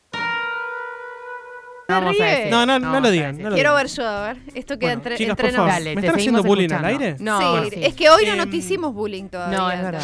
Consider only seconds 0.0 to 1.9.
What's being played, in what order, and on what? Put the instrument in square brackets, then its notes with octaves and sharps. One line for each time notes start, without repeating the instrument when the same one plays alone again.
[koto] A#4 [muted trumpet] B4